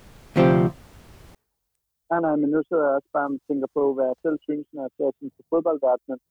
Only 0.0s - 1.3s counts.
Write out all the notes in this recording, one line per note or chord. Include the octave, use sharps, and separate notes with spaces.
D2 C3 F3 C4 G4